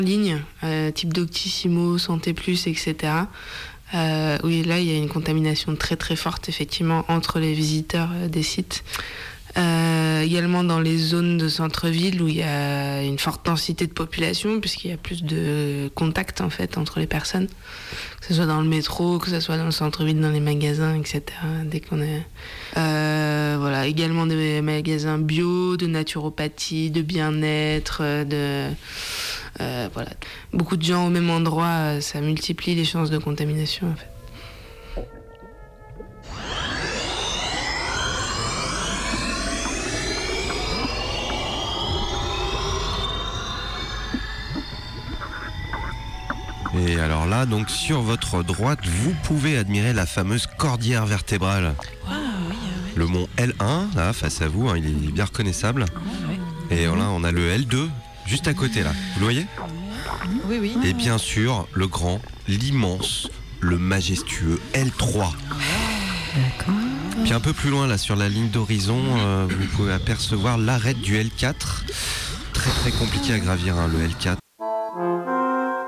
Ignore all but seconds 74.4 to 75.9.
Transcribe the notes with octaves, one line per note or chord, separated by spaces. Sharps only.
A3 E4
F3 G#4
C4 F#4 A#4 C5